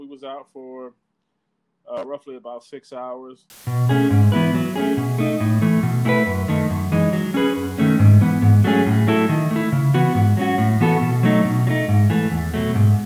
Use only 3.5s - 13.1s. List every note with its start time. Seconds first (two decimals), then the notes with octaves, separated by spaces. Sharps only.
3.67 B2
3.89 A3 C#4 G#4
4.11 G#2
4.32 E3 B3 E4 B4
4.54 F#3
4.76 A3 C#4 G#4
4.97 B2
5.18 A3 D#4
5.41 A2
5.62 E3 A3
5.83 B2
6.05 A3 E4 G#4 B4
6.27 F#2
6.48 D#3 A3
6.70 F#2
6.92 E3 G#3 D#4
7.13 F#3
7.34 C#4 G#4 B4
7.56 F#2
7.78 D#3 A3 C#4
7.99 G#2
8.21 E3 B3
8.42 G#2
8.64 F#3 A3 C#4 G#4
8.86 A2
9.07 F#3 A3 E4 A4
9.29 D#3
9.51 A3
9.56 E4
9.72 C#3
9.94 E3 B3 F#4
10.15 G#2
10.37 F#3 C#4 F#4
10.58 A2
10.80 E3 B3 F#4 A4
11.02 B2
11.23 F#3 A3 D#4
11.45 B2
11.67 F#3 A3 D#4
11.88 G#2
12.10 E3 A3
12.32 E2
12.54 B2 F#3 A3
12.75 G#2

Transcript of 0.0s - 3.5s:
We was out for uh, roughly about six hours.